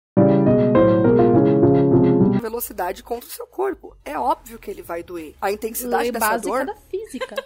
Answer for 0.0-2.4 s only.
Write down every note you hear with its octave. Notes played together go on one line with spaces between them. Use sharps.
C#3 E3 G3 D5
B2 G#3 D#5
A2 F#3 C5
B2 G#3 A#4
F4
C#3 E3 G#3 C#4
C#3 F3 G#3
C3 F3 G#3
B2 G3